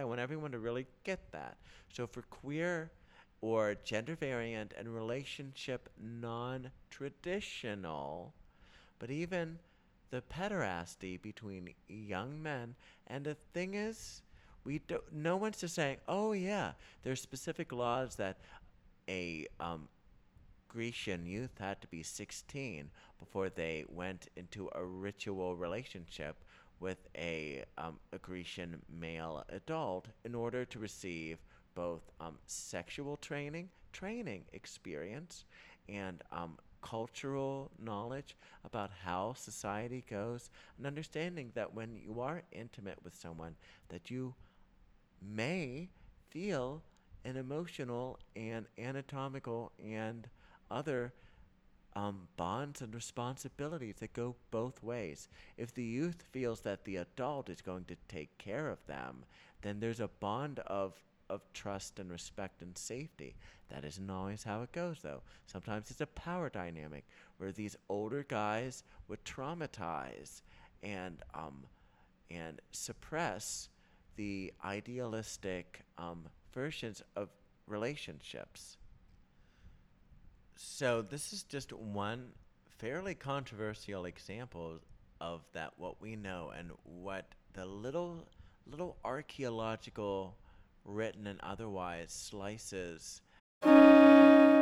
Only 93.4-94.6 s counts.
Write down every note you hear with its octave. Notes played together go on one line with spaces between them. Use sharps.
C#4 D#4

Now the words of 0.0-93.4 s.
I want everyone to really get that. So for queer or gender variant and relationship non traditional, but even the pederasty between young men, and the thing is, we don't, no one's just saying, oh yeah, there's specific laws that a um, Grecian youth had to be 16 before they went into a ritual relationship with a, um, a Grecian male adult in order to receive both um, sexual training, training experience, and um, cultural knowledge about how society goes, and understanding that when you are intimate with someone, that you may feel an emotional and anatomical and other um, bonds and responsibilities that go both ways. If the youth feels that the adult is going to take care of them, then there's a bond of of trust and respect and safety. That isn't always how it goes, though. Sometimes it's a power dynamic where these older guys would traumatize and um, and suppress the idealistic um, versions of relationships. So this is just one fairly controversial example of that what we know and what the little little archaeological written and otherwise slices